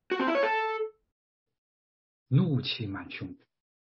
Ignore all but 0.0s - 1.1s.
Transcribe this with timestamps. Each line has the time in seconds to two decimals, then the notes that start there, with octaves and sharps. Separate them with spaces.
0.11 F#4
0.19 C4
0.27 E4
0.35 C#5
0.43 A4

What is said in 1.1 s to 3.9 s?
怒气满胸。